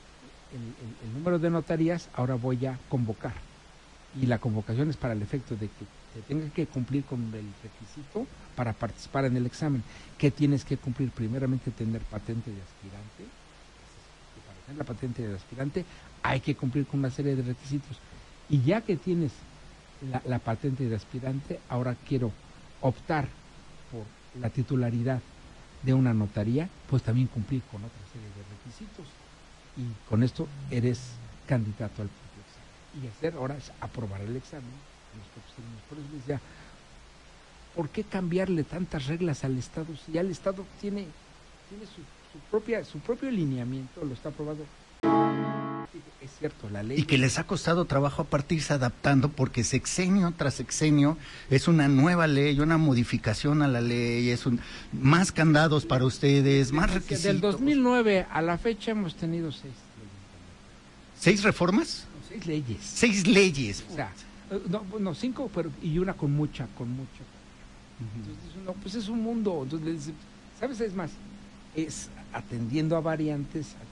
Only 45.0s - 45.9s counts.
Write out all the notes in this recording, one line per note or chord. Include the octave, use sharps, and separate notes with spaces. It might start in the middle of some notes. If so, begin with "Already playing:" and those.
C#3 G#3 A3 E4